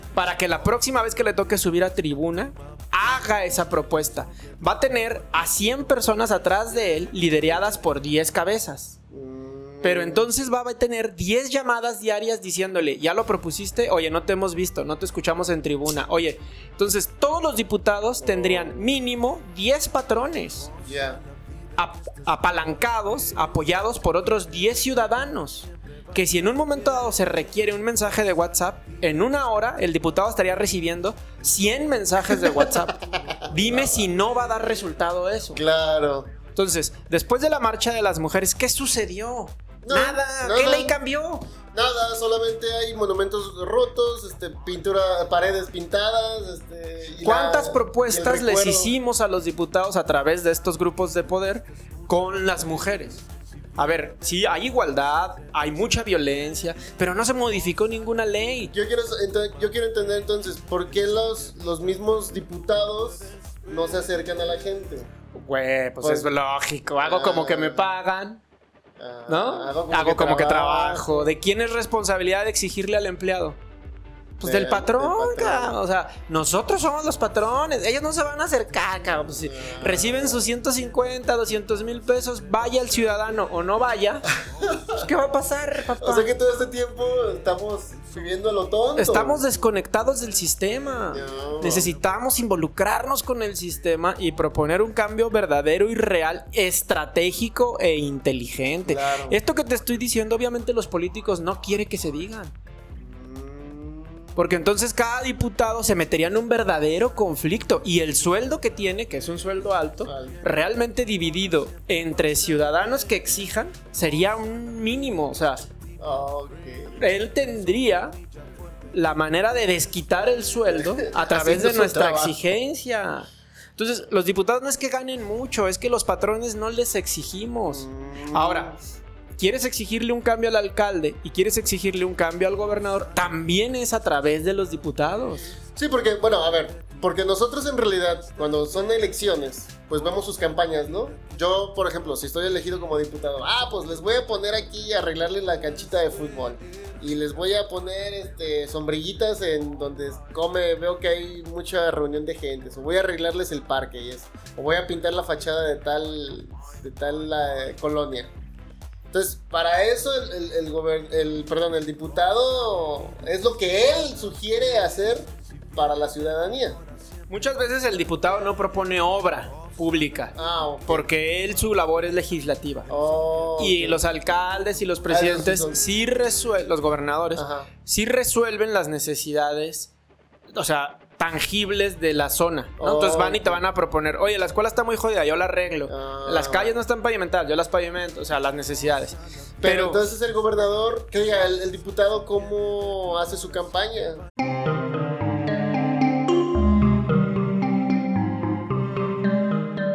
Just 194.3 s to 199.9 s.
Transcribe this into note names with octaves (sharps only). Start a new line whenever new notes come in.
C3 C4
D#3
D3 D#3
G#2
G#3
C4
C4
F4
D2 G#3
C3
D#3 G3
C3
C4
C4
G#2 F3
G#2
C3 G3
C3
G3 G#3
D#3
G3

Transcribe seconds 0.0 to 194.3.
Para que la próxima vez que le toque subir a tribuna, haga esa propuesta. Va a tener a 100 personas atrás de él, lideradas por 10 cabezas. Mm. Pero entonces va a tener 10 llamadas diarias diciéndole, ya lo propusiste, oye, no te hemos visto, no te escuchamos en tribuna. Oye, entonces todos los diputados tendrían mínimo 10 patrones. Ya. apalancados, apoyados por otros 10 ciudadanos que si en un momento dado se requiere un mensaje de WhatsApp, en una hora el diputado estaría recibiendo 100 mensajes de WhatsApp. Dime si no va a dar resultado eso. Claro. Entonces, después de la marcha de las mujeres, ¿qué sucedió? nada. ¿Qué ley cambió? Nada, solamente hay monumentos rotos, este, pintura, paredes pintadas. Este, ¿Cuántas propuestas les hicimos a los diputados a través de estos grupos de poder con las mujeres? A ver, sí, hay igualdad, hay mucha violencia, pero no se modificó ninguna ley. Yo quiero, yo quiero entender entonces, ¿por qué los, los mismos diputados no se acercan a la gente? Güey, pues, es lógico. Hago como que me ah. pagan. Ah, ¿No? Hago como, que, trabajo. ¿De quién es responsabilidad de exigirle al empleado? Pues Del- del patrón, del patrón. cabrón. O sea, nosotros somos los patrones. Ellos no se van a acercar, cabrón. Pues, si Ah. reciben sus 150, 200 mil pesos, vaya el ciudadano o no vaya. pues, ¿Qué va a pasar, papá? O sea que todo este tiempo estamos viviendo lo tonto. Estamos desconectados del sistema. No. Necesitamos involucrarnos con el sistema y proponer un cambio verdadero y real, estratégico e inteligente. Claro. Esto que te estoy diciendo, obviamente los políticos no quieren que se digan. Porque entonces cada diputado se metería en un verdadero conflicto y el sueldo que tiene, que es un sueldo alto, realmente dividido entre ciudadanos que exijan, sería un mínimo. O sea, él tendría la manera de desquitar el sueldo a través de nuestra trabajo. exigencia. Entonces, los diputados no es que ganen mucho, es que los patrones no les exigimos. Mm. Ahora, quieres exigirle un cambio al alcalde y quieres exigirle un cambio al gobernador, también es a través de los diputados. Sí, porque, bueno, a ver, porque nosotros en realidad, cuando son elecciones, pues vemos sus campañas, ¿no? Yo, por ejemplo, si estoy elegido como diputado, ah, pues les voy a poner aquí a arreglarle la canchita de fútbol. Y les voy a poner este sombrillitas en donde come, veo que hay mucha reunión de gente. O voy a arreglarles el parque y eso. O voy a pintar la fachada de tal, de tal eh, colonia. Entonces, para eso el, el, el el- perdón, el diputado es lo que él sugiere hacer para la ciudadanía. Muchas veces el diputado no propone obra pública, Ah, ok. porque él su labor es legislativa. Oh, Y los alcaldes y los Ah, presidentes sí son- sí resuelven, los gobernadores, Ajá. sí resuelven las necesidades, o sea, tangibles de la zona. ¿no? Oh, Entonces van y te van a proponer, oye, la escuela está muy jodida, yo la arreglo. Ah. Las calles no están pavimentadas, yo las pavimento, o sea, las necesidades. Pero, Pero, entonces el gobernador, que diga, el, el diputado, ¿cómo hace su campaña?